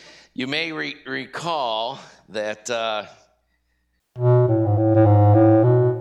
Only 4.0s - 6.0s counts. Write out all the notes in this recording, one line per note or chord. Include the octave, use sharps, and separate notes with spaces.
B2
A2
G#2
A2
A2
G#2
A2
B2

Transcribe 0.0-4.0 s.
You may re- recall that uh,